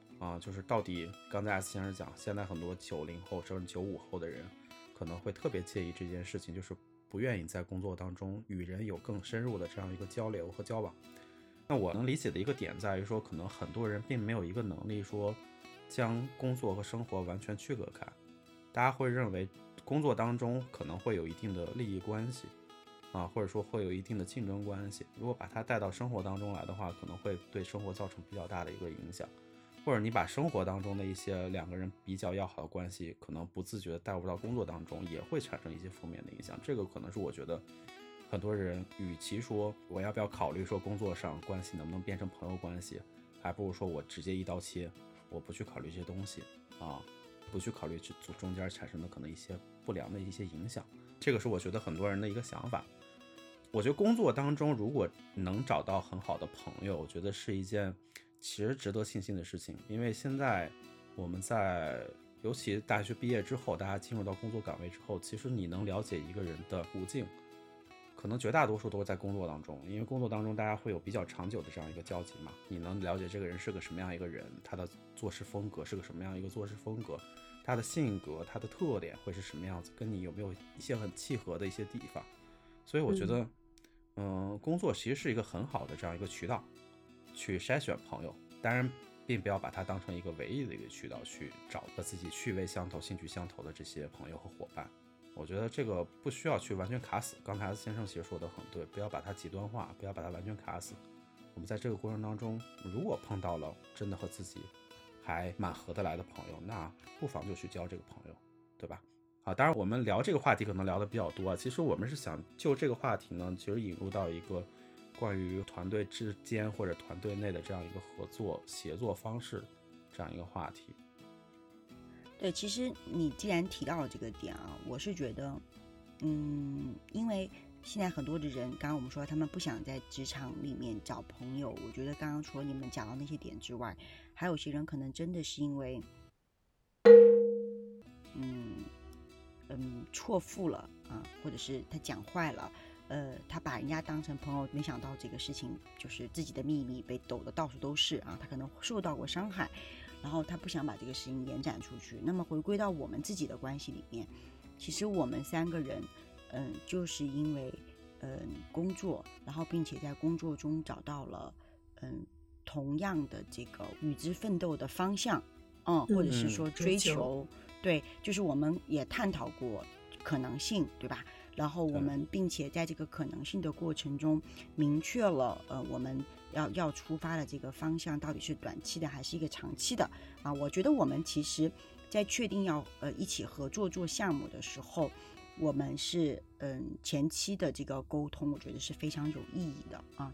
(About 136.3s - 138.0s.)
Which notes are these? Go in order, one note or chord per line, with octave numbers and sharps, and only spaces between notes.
G#3 A#4 B4